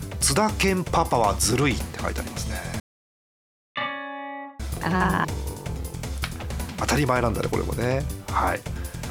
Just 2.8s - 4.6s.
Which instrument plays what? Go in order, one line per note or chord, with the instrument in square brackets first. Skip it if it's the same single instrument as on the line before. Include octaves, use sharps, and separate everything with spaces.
[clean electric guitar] C#4 D5